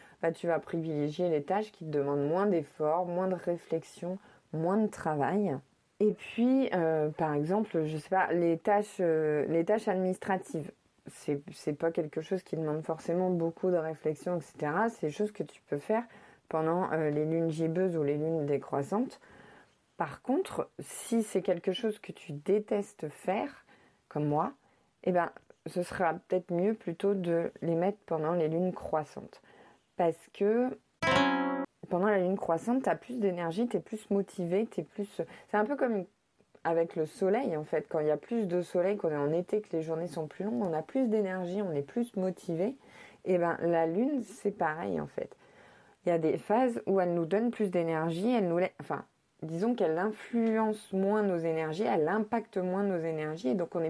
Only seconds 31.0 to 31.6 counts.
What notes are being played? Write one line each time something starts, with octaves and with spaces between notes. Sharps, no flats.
F#3 C4 C#4 E4